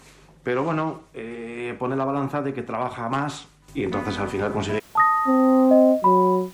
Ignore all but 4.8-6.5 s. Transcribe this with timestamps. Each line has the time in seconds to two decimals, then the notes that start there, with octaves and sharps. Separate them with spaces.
4.95 A5 D#6 A#6
5.27 C4
5.71 D#5
6.04 F#3 B5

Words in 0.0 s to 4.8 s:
pero bueno, eh, pone la balanza de que trabaja más y entonces al final consigue